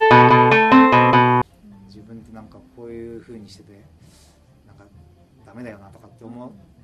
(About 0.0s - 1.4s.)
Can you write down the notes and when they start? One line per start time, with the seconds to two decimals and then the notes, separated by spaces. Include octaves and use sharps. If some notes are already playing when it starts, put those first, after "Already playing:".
Already playing: A4
0.11 B2
0.30 B2
0.51 A3
0.72 C4
0.92 B2
1.13 B2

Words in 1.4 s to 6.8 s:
自分ってなんかこういうふうにしててなんかダメだよなとかって思,、